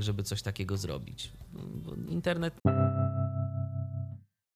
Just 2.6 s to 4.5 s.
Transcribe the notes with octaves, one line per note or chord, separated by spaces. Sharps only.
G2 C3 E5 E6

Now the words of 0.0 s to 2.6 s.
żeby coś takiego zrobić. Internet